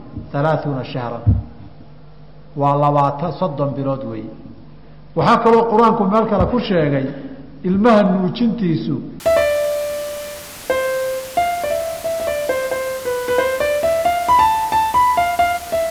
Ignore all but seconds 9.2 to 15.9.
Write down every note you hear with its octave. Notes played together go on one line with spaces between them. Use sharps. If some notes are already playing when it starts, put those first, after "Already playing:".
E5
D5
C5
F5
D5
E5
E5
E5
D5
C5
C5
B4
B4
C5
D5
E5
F5
B5
A5
A5
B5
F5
F5
E5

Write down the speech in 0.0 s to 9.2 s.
halaaثuuna shahran waa labaatan soddon bilood weeye waxaa kaloo qur'aanku meel kale ku sheegay ilmaha nuujintiisu